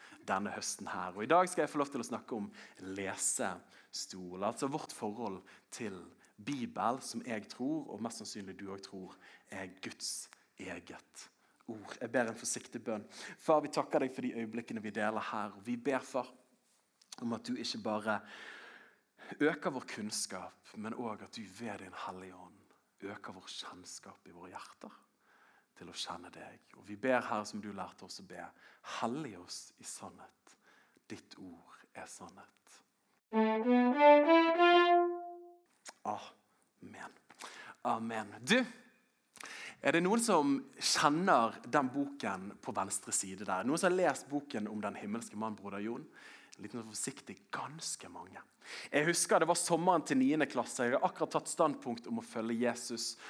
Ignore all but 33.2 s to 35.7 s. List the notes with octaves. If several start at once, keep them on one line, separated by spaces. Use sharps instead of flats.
A3
B3
D4
E4
F4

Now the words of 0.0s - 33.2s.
denne høsten. her. Og I dag skal jeg få lov til å snakke om lesestol. Altså vårt forhold til Bibel, som jeg tror, og mest sannsynlig du òg tror, er Guds eget ord. Jeg ber en forsiktig bønn. Far, vi takker deg for de øyeblikkene vi deler her. Vi ber, far, om at du ikke bare øker vår kunnskap, men òg at du ved Din Hellige Ånd øker vår kjennskap i våre hjerter til å kjenne deg. Og Vi ber, Herre, som du lærte oss å be, hellig oss i sannhet. Ditt ord er sannhet.